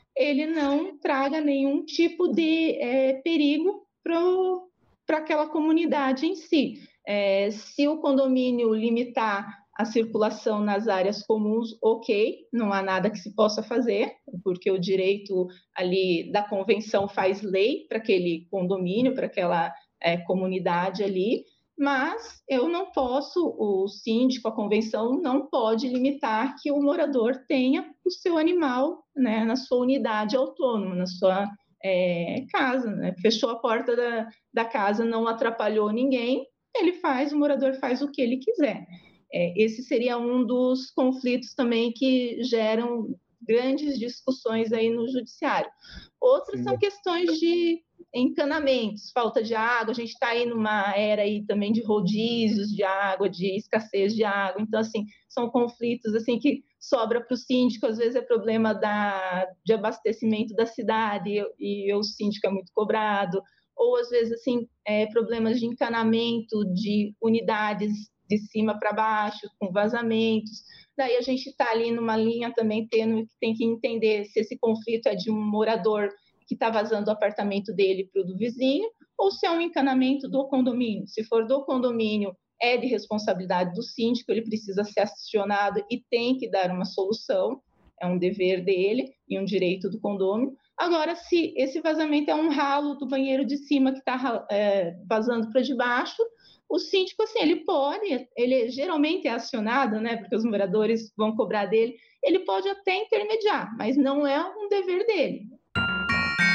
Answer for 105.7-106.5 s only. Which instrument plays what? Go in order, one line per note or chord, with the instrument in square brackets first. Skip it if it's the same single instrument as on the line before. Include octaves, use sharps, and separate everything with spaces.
[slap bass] B1 F#2 A#3 [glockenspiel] F6 F7
[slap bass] C#2 F#3
[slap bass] A1 F2 A#3 [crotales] C#6 A#6 D7
[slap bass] D2
[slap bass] F3 G#3 [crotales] G6 A#6 C#7